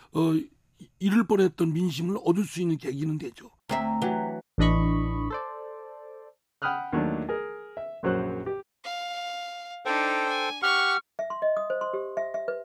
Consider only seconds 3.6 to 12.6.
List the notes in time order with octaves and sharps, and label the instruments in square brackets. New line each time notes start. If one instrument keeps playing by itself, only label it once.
[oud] D2 C4 E5 [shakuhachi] A#5
[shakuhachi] A#5
[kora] E3 F#3 [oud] G4
[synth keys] A1 E3 D4 D#5 B5 C#6
A4 C5 D5
[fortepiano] F#5 G5 B5 D#6 F6 F#6
D#2 F#3 A3 D4
G#4 A#4
E5
A#1 F#2 F#3 F#4 C5 F#6
G4
[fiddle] F5
[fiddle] D4 D#4 [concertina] A4 C5 G5
[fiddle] G#5
[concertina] G4 F#5 [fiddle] C#6 [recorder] F6
[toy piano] E5
C6
D#5
D#6
C5
C6
G4
E5
E5
B4